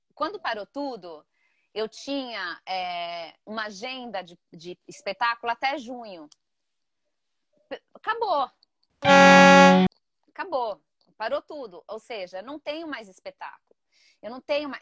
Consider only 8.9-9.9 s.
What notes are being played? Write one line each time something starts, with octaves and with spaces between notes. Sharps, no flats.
F#3 C#4 G5